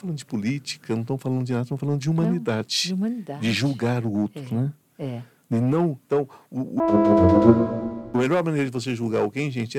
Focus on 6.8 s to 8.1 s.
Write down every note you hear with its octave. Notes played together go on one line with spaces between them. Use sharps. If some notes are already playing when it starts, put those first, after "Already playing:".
Already playing: E4
G#2
G#2
F#2
G#2
A#2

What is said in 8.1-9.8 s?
a melhor maneira de você julgar alguém, gente,